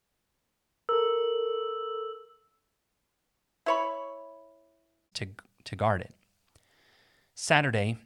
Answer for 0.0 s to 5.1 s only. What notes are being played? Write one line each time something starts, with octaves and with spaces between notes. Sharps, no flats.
A4 A#4 E6
E4 C#5 B5